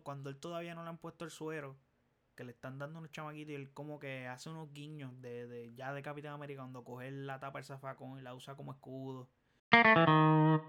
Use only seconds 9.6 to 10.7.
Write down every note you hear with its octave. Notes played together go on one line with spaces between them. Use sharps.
A#3
A3
E3
D#3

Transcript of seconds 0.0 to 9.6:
Cuando él todavía no le han puesto el suero que le están dando unos chamaquitos y él como que hace unos guiños de, de ya de Capitán América cuando coge la tapa del zafacón y la usa como escudo.